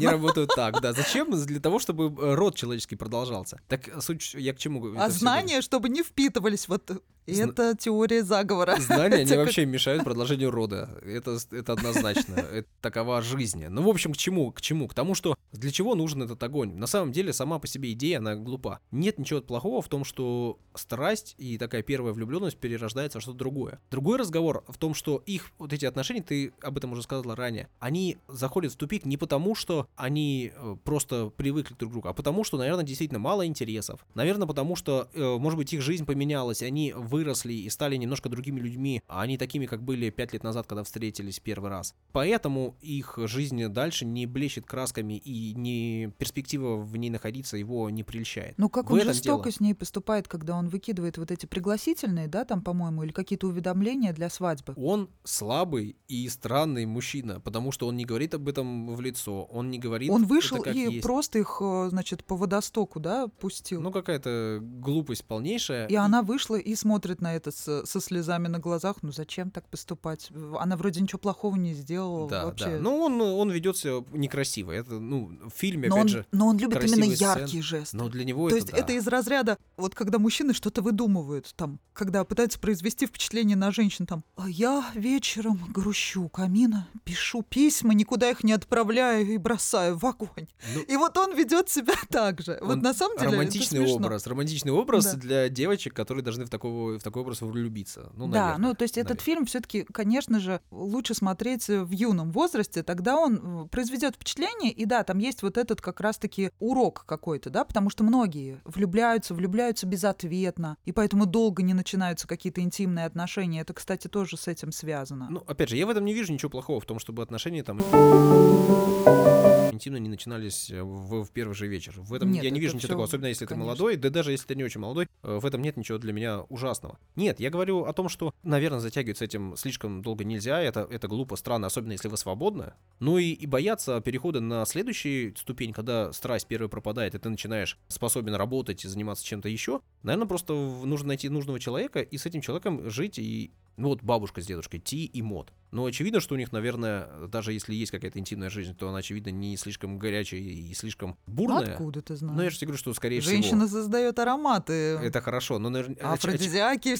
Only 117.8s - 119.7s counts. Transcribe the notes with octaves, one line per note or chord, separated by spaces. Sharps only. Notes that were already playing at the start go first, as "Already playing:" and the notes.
Already playing: G3
D3 A4
D3 G4
F#3 A4
G3
G3
G3
C#3 B4
C#3 D5
G3 D5